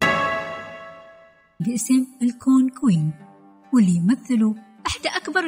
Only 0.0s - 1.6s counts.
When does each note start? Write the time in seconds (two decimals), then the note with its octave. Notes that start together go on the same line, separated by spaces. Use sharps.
0.02 C#5 E5